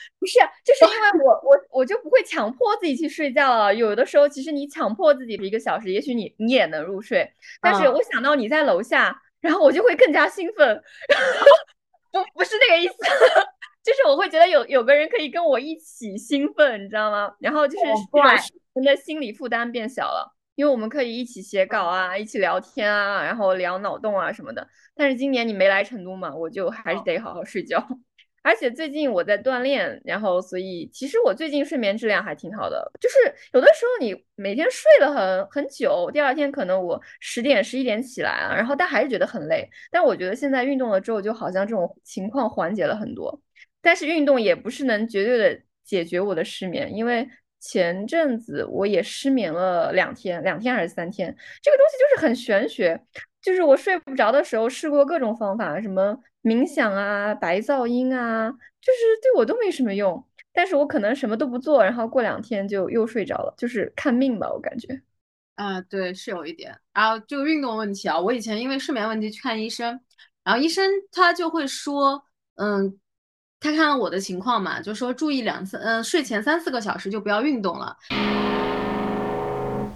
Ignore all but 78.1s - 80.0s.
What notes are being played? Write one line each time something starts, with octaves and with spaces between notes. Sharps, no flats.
C3 G#3